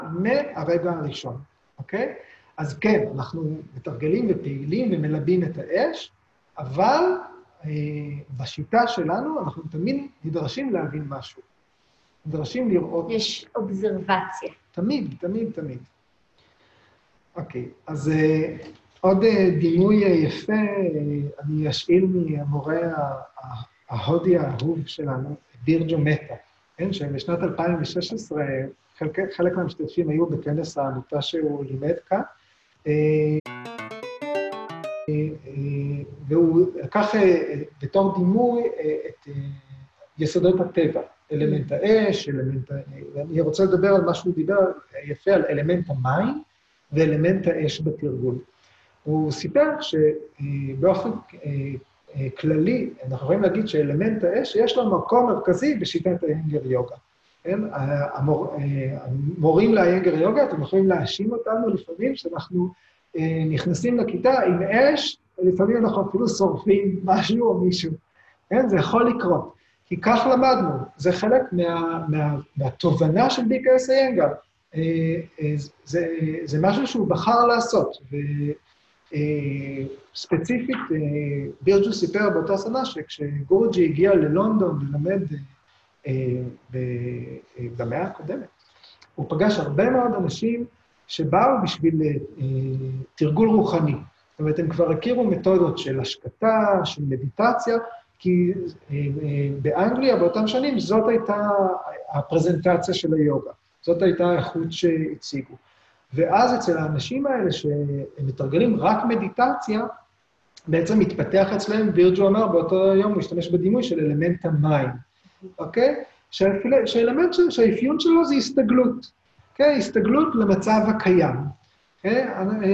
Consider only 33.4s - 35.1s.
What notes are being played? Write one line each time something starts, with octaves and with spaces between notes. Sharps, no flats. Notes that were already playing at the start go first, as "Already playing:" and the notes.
B2
A#3
A2
A3
B4
D4
G4
A3
E3
D#5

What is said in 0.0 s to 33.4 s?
מהרגע הראשון, אוקיי? אז כן, אנחנו מתרגלים ופעילים ומלבים את האש, אבל אה, בשיטה שלנו אנחנו תמיד נדרשים להבין משהו. נדרשים לראות... יש אובזרבציה. תמיד, תמיד, תמיד. אוקיי, אז אה, עוד אה, דימוי אה, יפה, אני אשאיל מהמורה ההודי האהוב שלנו, בירג'ו מטה, כן, שבשנת 2016 חלק, חלק מהמשתתפים היו בכנס העמותה שהוא לימד כאן,